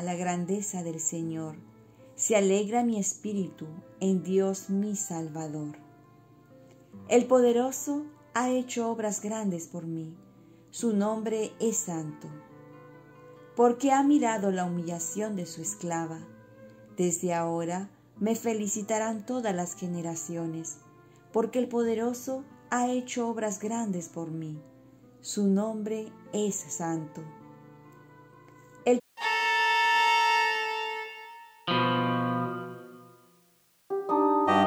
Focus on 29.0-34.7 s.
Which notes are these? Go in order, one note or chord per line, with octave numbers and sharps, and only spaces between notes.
A4 A#5
B2 F3
G4
D4 D#4 D#6
G2 F#4 G4 D#5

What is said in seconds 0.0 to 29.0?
la grandeza del Señor, se alegra mi espíritu en Dios mi Salvador. El poderoso ha hecho obras grandes por mí, su nombre es santo. Porque ha mirado la humillación de su esclava. Desde ahora me felicitarán todas las generaciones, porque el poderoso ha hecho obras grandes por mí. Su nombre es santo. El